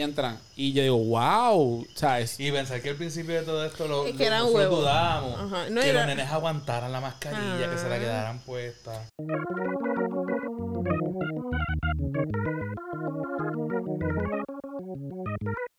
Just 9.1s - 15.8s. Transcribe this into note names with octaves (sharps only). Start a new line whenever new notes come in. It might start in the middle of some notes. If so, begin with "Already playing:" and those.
D#3
D#5
F4 C#5
F#3
A#4
C#4 B4
A#3 B4
F#3 A#4
C#4
A#3 B4
A#3
F#2
F3
C#5
D#3 D#5
F#3
D#3 F5
B3
D#2 F#5
F5
D#2 F#5
D#2 F5
C#3
D#3 C#5
G#2 A#4
D#3 B4
G#2
F4
D#3
C#4
F4
D#3 G#4
A#3
F#3 A#4
D#3
F2 B4
A#4
G#3 B4
C#5
C#4 D#5
C#4
C#4
F#3
C#3
F#3
G#2 D#5
G#2 A#4
B4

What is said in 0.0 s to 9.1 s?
entran. Y yo digo, wow, ¿sabes? Y pensar que al principio de todo esto lo, Es que lo- nosotros. Ajá. No que era- los nenes aguantaran la mascarilla, que se la Ah. quedaran puesta.